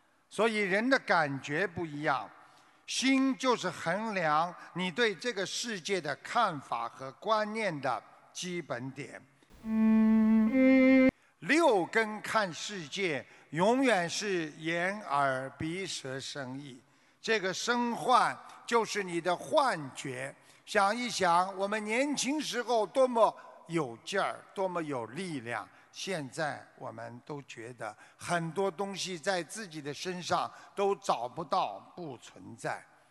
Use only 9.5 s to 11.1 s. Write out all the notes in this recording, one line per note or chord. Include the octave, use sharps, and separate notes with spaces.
A3
C4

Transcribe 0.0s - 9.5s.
所以人的感觉不一样，心就是衡量你对这个世界的看法和观念的基本点。